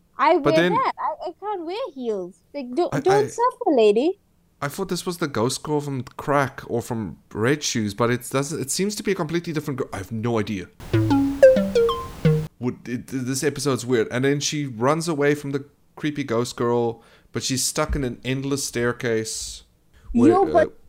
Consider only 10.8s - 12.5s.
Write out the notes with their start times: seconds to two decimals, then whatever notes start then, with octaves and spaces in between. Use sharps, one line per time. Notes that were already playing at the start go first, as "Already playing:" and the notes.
10.93 A2
11.10 C#4
11.43 C5
11.56 G3
11.75 A#4
11.89 C6
12.25 D#3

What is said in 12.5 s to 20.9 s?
Would it, this episode's weird? And then she runs away from the creepy ghost girl, but she's stuck in an endless staircase. where, Yo, uh,